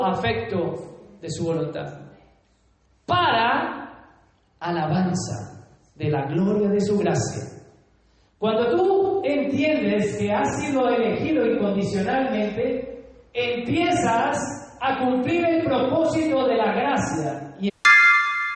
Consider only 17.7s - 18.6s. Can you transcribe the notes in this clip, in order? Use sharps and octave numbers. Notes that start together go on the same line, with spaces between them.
D6 F6 G#6 A6 C7 D#7